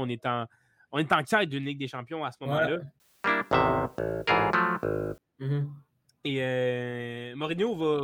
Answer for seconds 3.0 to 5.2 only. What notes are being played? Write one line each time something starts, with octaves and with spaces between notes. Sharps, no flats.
G3 A#3 D4 E4
A1 E2 C3 D#3 E5
A1
A1 G#2 E3 F4 G#4 A#4
F3 F#3 A3
G#1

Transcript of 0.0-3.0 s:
On est en, on est en quête d'une Ligue des Champions à ce moment-là.